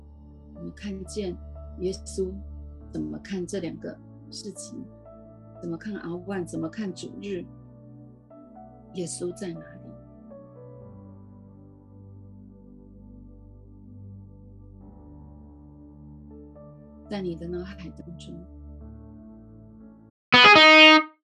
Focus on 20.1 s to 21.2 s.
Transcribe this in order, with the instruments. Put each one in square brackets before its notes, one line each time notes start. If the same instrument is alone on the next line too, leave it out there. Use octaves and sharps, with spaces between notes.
[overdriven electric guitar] B3
G#4
D#4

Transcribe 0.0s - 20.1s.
我们看见耶稣怎么看这两个事情？怎么看 R1？怎么看主日？耶稣在哪在你的脑海当中，